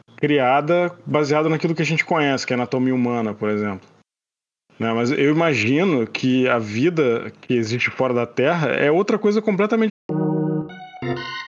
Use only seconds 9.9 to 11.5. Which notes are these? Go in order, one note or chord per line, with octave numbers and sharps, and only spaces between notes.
D#3 F#3
F#5
C3 B3 F4 A4 F5 A#5
A#5 C6 F#6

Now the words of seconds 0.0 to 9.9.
criada baseada naquilo que a gente conhece, que é a anatomia humana, por exemplo. Né? Mas eu imagino que a vida que existe fora da Terra é outra coisa completamente